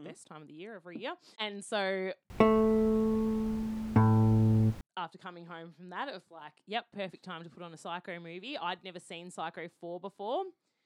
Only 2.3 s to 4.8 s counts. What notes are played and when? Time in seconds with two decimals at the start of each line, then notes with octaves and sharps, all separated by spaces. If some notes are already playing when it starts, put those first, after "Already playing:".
2.40 A3
3.96 A2